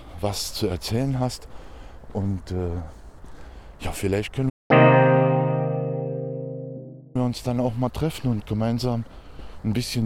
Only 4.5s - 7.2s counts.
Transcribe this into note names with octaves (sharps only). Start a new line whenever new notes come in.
C3 D#3 A#3 G4 C5 D#5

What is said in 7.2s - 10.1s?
wir uns dann auch mal treffen und gemeinsam ein bisschen